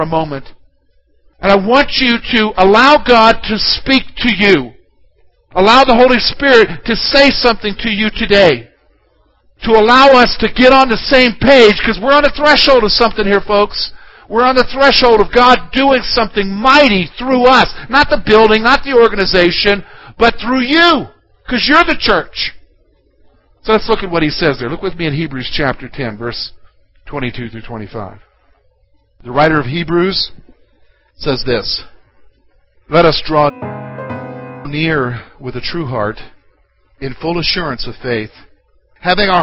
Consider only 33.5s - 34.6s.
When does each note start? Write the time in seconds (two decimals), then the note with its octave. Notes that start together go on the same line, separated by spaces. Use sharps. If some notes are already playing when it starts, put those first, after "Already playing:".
Already playing: B3 C4 B4
33.62 C3 G#3 G#4
33.98 C5
34.09 C3 B3 B4